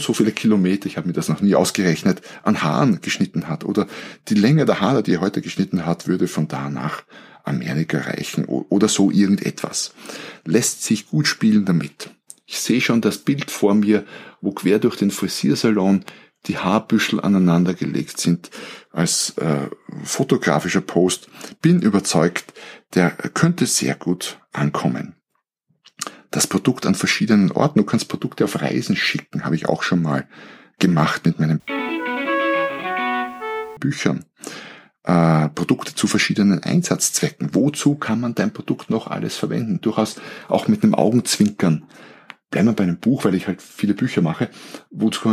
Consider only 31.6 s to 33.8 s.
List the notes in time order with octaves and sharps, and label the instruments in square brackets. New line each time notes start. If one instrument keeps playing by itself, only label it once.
[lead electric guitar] C#4 [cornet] A4
[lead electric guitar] B3
E4
[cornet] B4
[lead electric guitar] B3
C#4
[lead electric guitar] E4 [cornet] C#5
[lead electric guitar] E4
E3
C#3
E3
[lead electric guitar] F#3 [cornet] F#4
[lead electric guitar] B3
[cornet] A4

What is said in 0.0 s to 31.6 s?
so viele Kilometer, ich habe mir das noch nie ausgerechnet, an Haaren geschnitten hat. Oder die Länge der Haare, die er heute geschnitten hat, würde von da nach Amerika reichen oder so irgendetwas. Lässt sich gut spielen damit. Ich sehe schon das Bild vor mir, wo quer durch den Frisiersalon die Haarbüschel aneinandergelegt sind als äh, fotografischer Post. Bin überzeugt, der könnte sehr gut ankommen das Produkt an verschiedenen Orten. Du kannst Produkte auf Reisen schicken, habe ich auch schon mal gemacht mit meinen